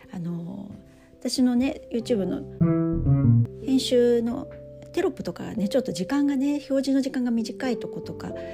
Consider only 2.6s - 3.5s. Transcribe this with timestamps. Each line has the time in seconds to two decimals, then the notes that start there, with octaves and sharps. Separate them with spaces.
2.61 E3
2.93 E1
3.06 C#3
3.24 A#2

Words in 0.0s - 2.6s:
あの 私のね YouTube の